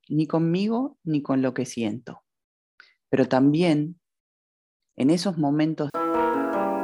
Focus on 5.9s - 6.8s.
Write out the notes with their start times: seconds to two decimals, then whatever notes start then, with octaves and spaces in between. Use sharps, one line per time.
5.94 E3 E4
6.14 A#3
6.33 C#3
6.53 G3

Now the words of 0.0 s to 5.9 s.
ni conmigo ni con lo que siento. Pero también en esos momentos